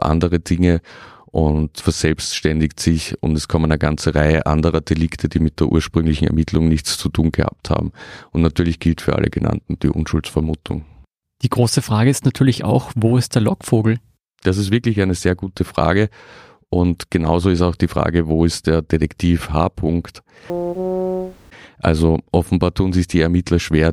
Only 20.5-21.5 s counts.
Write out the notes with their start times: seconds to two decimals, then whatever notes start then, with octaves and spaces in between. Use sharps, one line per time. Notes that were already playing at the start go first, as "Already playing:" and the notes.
Already playing: F3
20.76 F#3